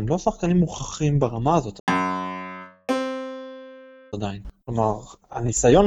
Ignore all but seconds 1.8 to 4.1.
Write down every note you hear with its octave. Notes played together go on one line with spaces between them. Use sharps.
F#2
C4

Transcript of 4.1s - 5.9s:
עדיין. כלומר, הניסיון